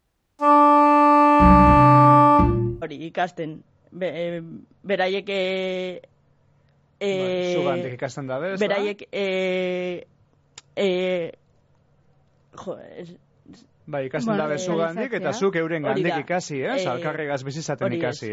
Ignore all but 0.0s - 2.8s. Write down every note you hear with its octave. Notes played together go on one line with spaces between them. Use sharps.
D4
C2 F#3
C3
D#1 F4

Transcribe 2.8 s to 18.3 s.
hori, ikasten. Be, e, beraiek e, e, zugandik ikasten da, bez? beraiek e, e, jo, Bai, ikasten Bueno, dabe eh, zugandik eta zuk euren gandik da. ikasi, ez? Eh, Alkarregaz bizizaten ikasi,